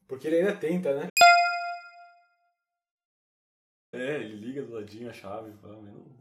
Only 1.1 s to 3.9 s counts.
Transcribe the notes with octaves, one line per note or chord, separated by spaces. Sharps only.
F5 D#7